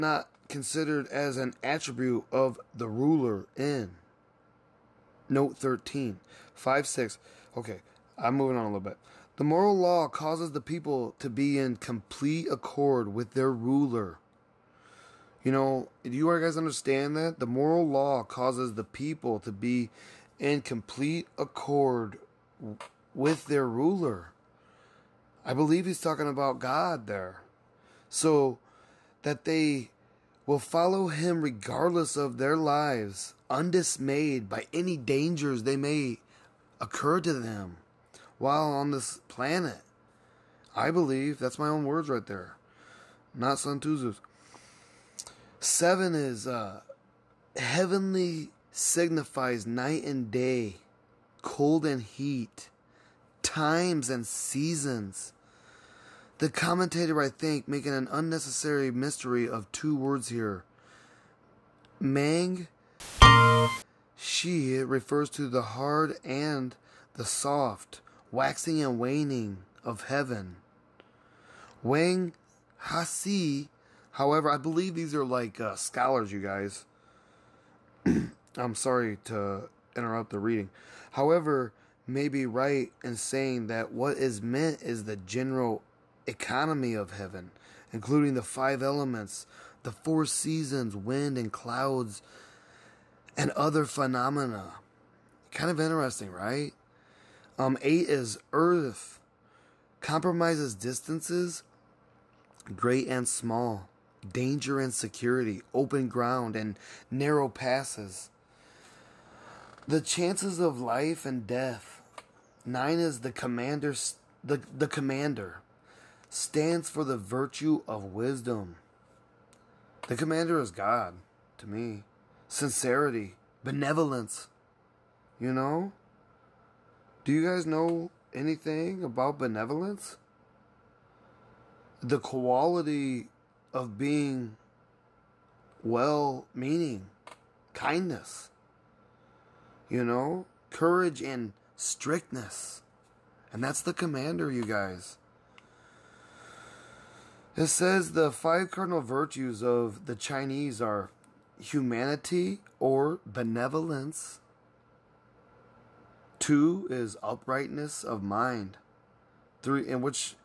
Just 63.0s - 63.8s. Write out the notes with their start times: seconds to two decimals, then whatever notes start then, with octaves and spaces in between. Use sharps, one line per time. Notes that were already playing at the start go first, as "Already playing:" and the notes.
63.22 A#2 A#4 D#5 C6 D6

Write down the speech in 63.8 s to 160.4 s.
Shi refers to the hard and the soft, waxing and waning of heaven. Wang Hasi, however, I believe these are like uh, scholars, you guys. I'm sorry to interrupt the reading. However, may be right in saying that what is meant is the general economy of heaven, including the five elements, the four seasons, wind and clouds, and other phenomena. Kind of interesting, right? Um, eight is earth, compromises distances, great and small, danger and security, open ground and narrow passes. The chances of life and death. Nine is the commander. The, the commander stands for the virtue of wisdom. The commander is God to me. Sincerity, benevolence. You know? Do you guys know anything about benevolence? The quality of being well meaning, kindness, you know, courage and strictness. And that's the commander, you guys. It says the five cardinal virtues of the Chinese are humanity or benevolence. Two is uprightness of mind. Three, in which